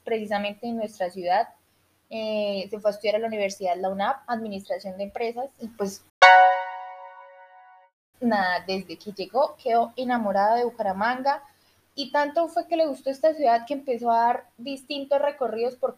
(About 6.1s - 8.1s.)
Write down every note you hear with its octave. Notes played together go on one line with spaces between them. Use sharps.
C#5 F#5 A#5 B5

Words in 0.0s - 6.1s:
precisamente en nuestra ciudad, eh, se fue a estudiar a la Universidad La UNAP, Administración de Empresas, y pues